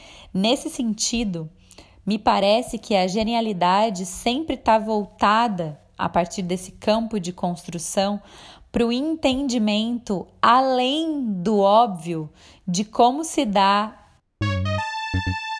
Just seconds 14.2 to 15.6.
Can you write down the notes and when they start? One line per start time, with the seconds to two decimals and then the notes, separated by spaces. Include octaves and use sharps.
14.41 G#2 C#5
14.49 G2
14.56 F#2
14.63 G2 D#5
14.78 A5
15.14 F#2
15.27 F#2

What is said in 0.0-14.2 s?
Nesse sentido, me parece que a genialidade sempre está voltada, a partir desse campo de construção, para o entendimento além do óbvio de como se dá